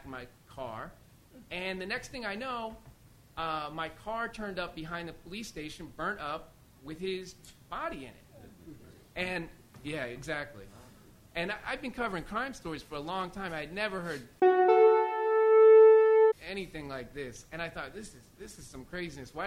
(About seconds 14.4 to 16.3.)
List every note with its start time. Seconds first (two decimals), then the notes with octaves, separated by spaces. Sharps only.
14.42 F#4
14.68 A4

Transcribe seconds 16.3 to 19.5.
anything like this, and I thought this is this is some craziness. Why